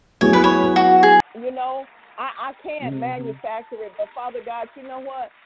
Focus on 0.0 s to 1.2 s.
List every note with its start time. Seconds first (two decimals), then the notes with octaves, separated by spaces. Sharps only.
0.21 F#3 B3 E4 G#4 C#5
0.33 B4
0.44 C#5
0.76 F#4
1.03 G#4